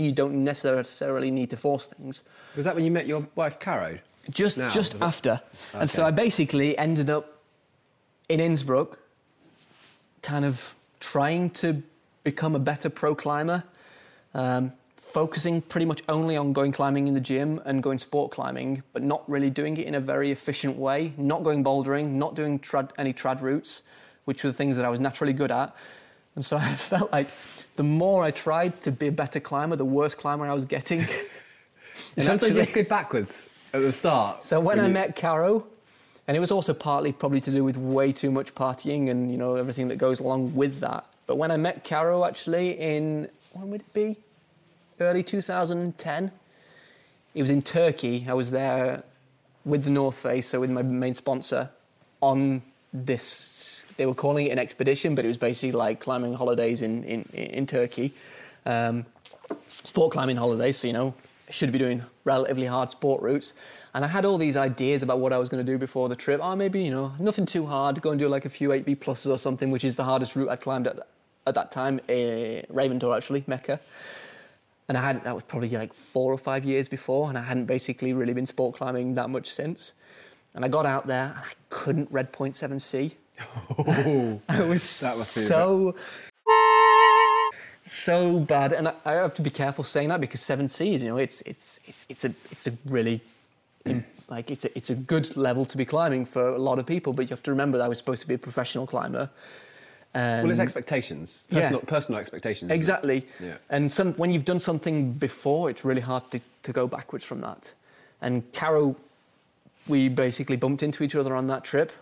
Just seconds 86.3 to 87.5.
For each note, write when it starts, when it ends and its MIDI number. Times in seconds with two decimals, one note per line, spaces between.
86.47 87.46 69
86.47 87.46 82
86.47 87.46 84